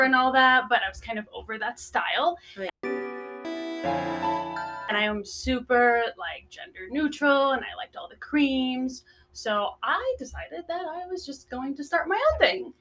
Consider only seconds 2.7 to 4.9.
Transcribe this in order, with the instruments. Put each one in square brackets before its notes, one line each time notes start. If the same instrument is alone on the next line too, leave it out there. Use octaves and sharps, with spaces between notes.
[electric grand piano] B3 C#4 [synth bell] G4 A6 D7
[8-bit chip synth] E4
[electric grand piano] F2 D3 [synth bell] C#5 F5 G#5
[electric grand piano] A5 B5
[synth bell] F6 G6 A6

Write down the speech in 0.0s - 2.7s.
and all that, but I was kind of over that style Oh, yeah.